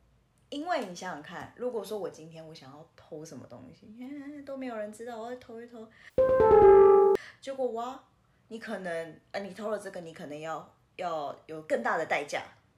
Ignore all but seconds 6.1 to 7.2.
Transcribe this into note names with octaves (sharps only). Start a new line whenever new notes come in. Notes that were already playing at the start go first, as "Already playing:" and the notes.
C5
C5
A4
G#4
G4